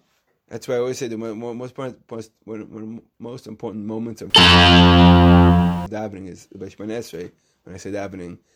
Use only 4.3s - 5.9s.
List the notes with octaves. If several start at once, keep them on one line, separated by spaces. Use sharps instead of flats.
F2 A4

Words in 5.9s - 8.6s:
davening is when I say davening,